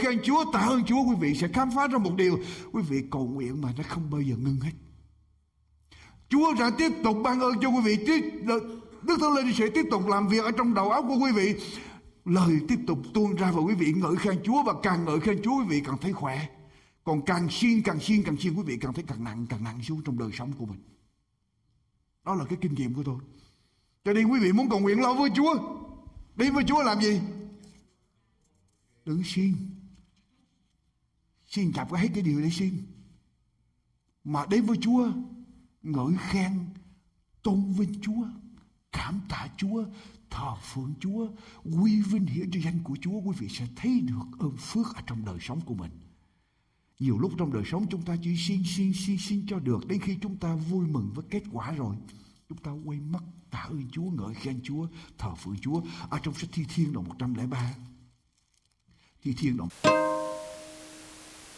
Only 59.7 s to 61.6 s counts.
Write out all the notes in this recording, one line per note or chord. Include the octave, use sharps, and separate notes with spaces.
D#4 C5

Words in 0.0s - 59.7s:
khen Chúa, tạ ơn Chúa, quý vị sẽ khám phá ra một điều. Quý vị cầu nguyện mà nó không bao giờ ngưng hết. Chúa sẽ tiếp tục ban ơn cho quý vị. Đức Thánh Linh sẽ tiếp tục làm việc ở trong đầu óc của quý vị lời tiếp tục tuôn ra và quý vị ngợi khen Chúa và càng ngợi khen Chúa, quý vị càng thấy khỏe. Còn càng xiên càng xiên càng xiên quý vị càng thấy càng nặng càng nặng xuống trong đời sống của mình. Đó là cái kinh nghiệm của tôi. Cho nên quý vị muốn cầu nguyện lâu với Chúa. Đi với Chúa làm gì? Đừng xin. Xin chặt có hết cái điều để xin. Mà đến với Chúa, ngợi khen, tôn vinh Chúa cảm tạ Chúa thờ phượng Chúa, quy vinh hiển cho danh của Chúa, quý vị sẽ thấy được ơn phước ở trong đời sống của mình. Nhiều lúc trong đời sống chúng ta chỉ xin xin xin xin cho được đến khi chúng ta vui mừng với kết quả rồi. Chúng ta quay mắt tạ ơn Chúa, ngợi khen Chúa, thờ phượng Chúa. Ở trong sách Thi Thiên đoạn 103, Thi Thiên đoạn